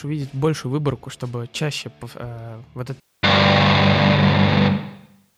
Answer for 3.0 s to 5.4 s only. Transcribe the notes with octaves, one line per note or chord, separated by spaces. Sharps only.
D2 G2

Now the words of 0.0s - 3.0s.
увидеть большую выборку, чтобы чаще э, вот этот,